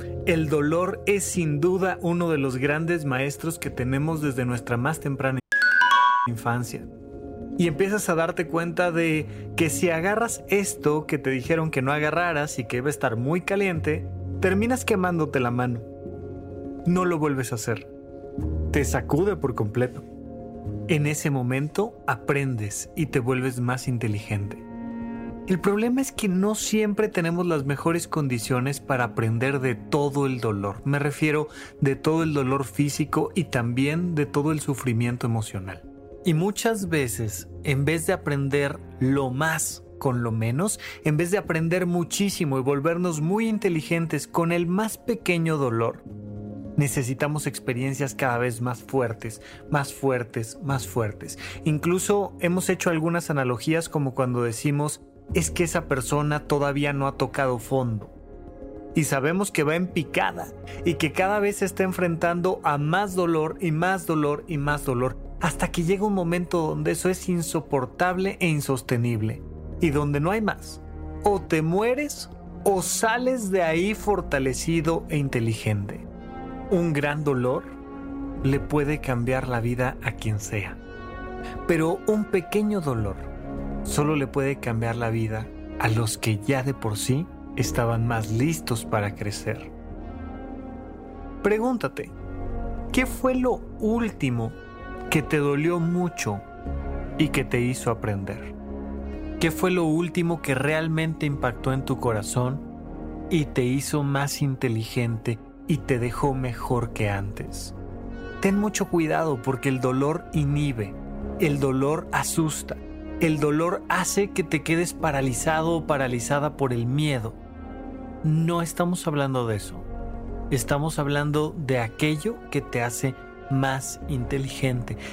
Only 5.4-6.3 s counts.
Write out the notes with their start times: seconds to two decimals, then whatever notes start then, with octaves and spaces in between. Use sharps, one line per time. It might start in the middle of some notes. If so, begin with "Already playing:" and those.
5.52 G#6
5.62 F#6
5.72 G6
5.81 B5
5.91 C#6